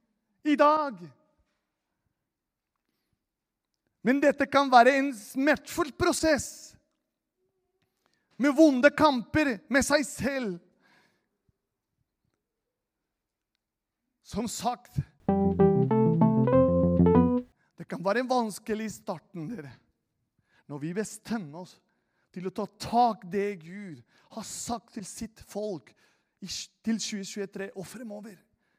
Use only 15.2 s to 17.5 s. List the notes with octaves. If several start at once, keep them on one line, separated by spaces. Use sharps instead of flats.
F2 G3 G4
F2
E3 G3 G4
C3
C3 A3 A4
E3
C3 A3 A4
C3
B4
F2 C4 C5
F2
F2
F2
A4
F2 B3 B4